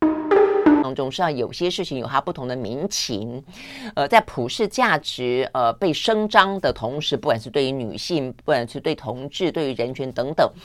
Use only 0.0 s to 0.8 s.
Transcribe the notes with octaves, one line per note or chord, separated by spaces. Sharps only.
D#4
G4
G#4
D4